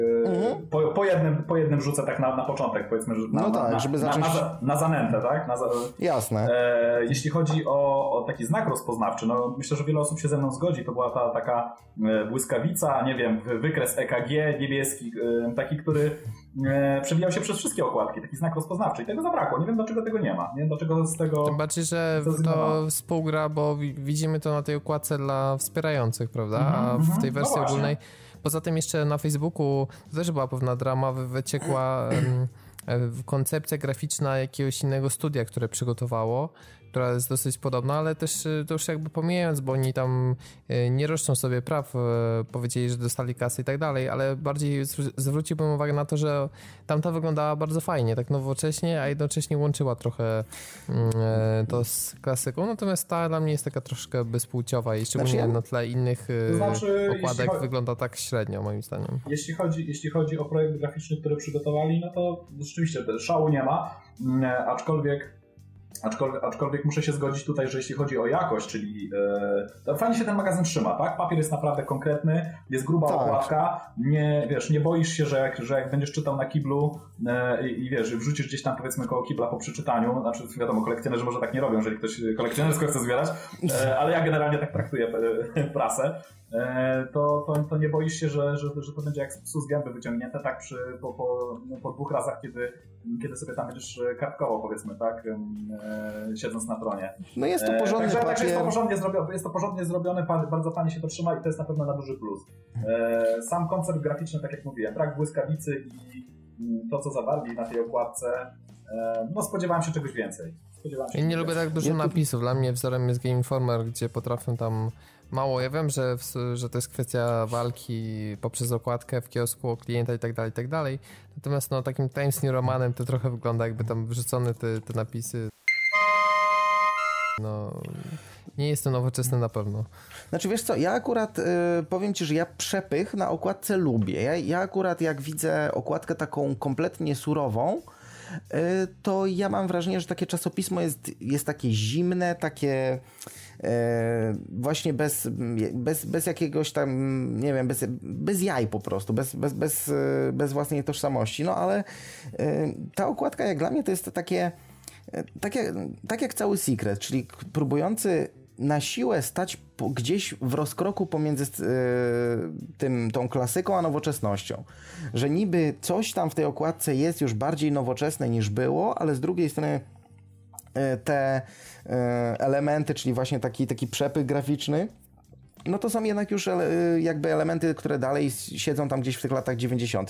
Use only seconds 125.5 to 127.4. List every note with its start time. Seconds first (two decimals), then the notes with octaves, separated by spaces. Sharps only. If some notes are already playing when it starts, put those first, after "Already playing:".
125.68 C7
125.93 D#5 C6
126.97 E6 F6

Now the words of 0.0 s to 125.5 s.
E, Mhm. po, po, jednym, po jednym rzucę tak na, na początek, powiedzmy, że na, No na, tak, na, żeby na, zacząć- na, za- na zanętę, tak? Na, Jasne. E, jeśli chodzi o, o taki znak rozpoznawczy, no myślę, że wiele osób się ze mną zgodzi. To była ta taka e, błyskawica, nie wiem, wy- wykres EKG niebieski, e, taki, który e, przewijał się przez wszystkie okładki, taki znak rozpoznawczy. I tego zabrakło. Nie wiem, dlaczego tego nie ma. Nie wiem, dlaczego z tego. Tym bardziej, że to współgra, bo wi- widzimy to na tej okładce dla wspierających, prawda? A w mhm. tej No wersji właśnie. ogólnej. Poza tym jeszcze na Facebooku też była pewna drama, wy- wyciekła koncepcja graficzna jakiegoś innego studia, które przygotowało, która jest dosyć podobna, ale też e, to już jakby pomijając, bo oni tam e, nie roszczą sobie praw, e, powiedzieli, że dostali kasy i tak dalej, ale bardziej zwró- zwróciłbym uwagę na to, że tamta wyglądała bardzo fajnie, tak nowocześnie, a jednocześnie łączyła trochę mm, to z klasyką, natomiast ta dla mnie jest taka troszkę bezpłciowa i szczególnie Znaczy na tle innych znaczy, okładek chodzi- wygląda tak średnio moim zdaniem. Jeśli chodzi, jeśli chodzi o projekt graficzny, który przygotowali, no to rzeczywiście szału nie ma, mm, aczkolwiek. Aczkolwiek, aczkolwiek muszę się zgodzić tutaj, że jeśli chodzi o jakość, czyli to fajnie się ten magazyn trzyma, tak? Papier jest naprawdę konkretny, jest gruba Tak. okładka, nie, wiesz, nie boisz się, że jak, że jak będziesz czytał na kiblu i, i wiesz, wrzucisz gdzieś tam powiedzmy koło kibla po przeczytaniu, znaczy wiadomo, kolekcjonerzy może tak nie robią, jeżeli ktoś kolekcjonersko chce zbierać, e, ale ja generalnie tak traktuję e, prasę, e, to, to, to nie boisz się, że, że, że to będzie jak psu z gęby wyciągnięte, tak przy, po, po, po dwóch razach, kiedy, kiedy sobie tam będziesz kartkował, powiedzmy, tak, e, siedząc na tronie. No jest to E, porządny Także, także jest, to porządnie zrobione, jest to porządnie zrobione, bardzo fajnie się to trzyma i to jest na pewno na duży plus. E, Sam koncept graficzny, tak jak mówiłem, brak błyskawicy i to, co zawarli na tej okładce, e, no spodziewałem się czegoś więcej. spodziewałem się. I nie lubię tak dużo napisów. Dla mnie wzorem jest Game Informer, gdzie potrafią tam mało. Ja wiem, że, w, że to jest kwestia walki poprzez okładkę w kiosku klienta i tak dalej, i tak dalej. Natomiast no, takim Times New Romanem to trochę wygląda jakby tam wrzucone te, te napisy,